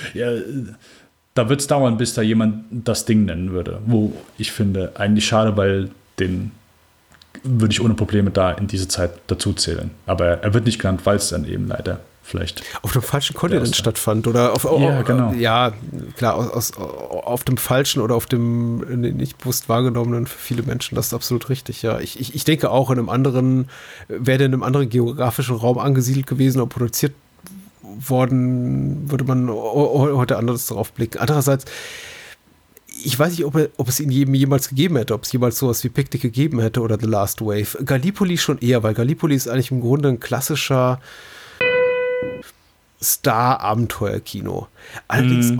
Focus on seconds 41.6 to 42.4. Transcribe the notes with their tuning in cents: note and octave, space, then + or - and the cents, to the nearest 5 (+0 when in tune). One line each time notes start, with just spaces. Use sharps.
B4 +15